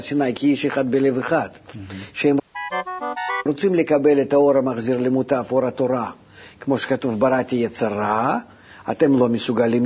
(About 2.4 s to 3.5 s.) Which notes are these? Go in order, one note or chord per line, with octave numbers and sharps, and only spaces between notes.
G#5 B5
F#3 C5 D5 C6
F#4
B3 D4
F#5 A5 A#5
G4 B4 B5 C#6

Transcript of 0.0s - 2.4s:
סיני, כאיש אחד בלב אחד, mm-hmm. שהם